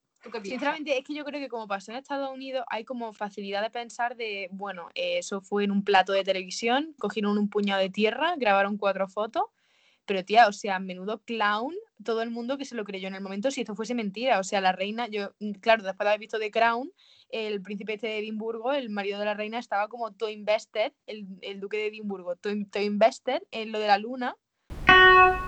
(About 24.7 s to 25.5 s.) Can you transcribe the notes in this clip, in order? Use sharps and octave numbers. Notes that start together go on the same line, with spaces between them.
F#4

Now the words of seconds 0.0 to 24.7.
¿Tú qué piensas? Sinceramente, es que yo creo que como pasó en Estados Unidos, hay como facilidad de pensar de, bueno, eh, eso fue en un plato de televisión, cogieron un puñado de tierra, grabaron cuatro fotos, pero tía, o sea, menudo clown, todo el mundo que se lo creyó en el momento si esto fuese mentira. O sea, la reina, yo, mm, claro, después de haber visto The Crown, el príncipe este de Edimburgo, el marido de la reina, estaba como todo invested, el, el duque de Edimburgo, todo invested en lo de la luna.